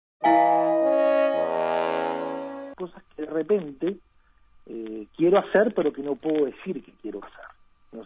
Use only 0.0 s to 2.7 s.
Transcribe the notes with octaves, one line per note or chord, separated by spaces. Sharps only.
E3 E4 D#5 F5 G#5
C#4
E2
C#4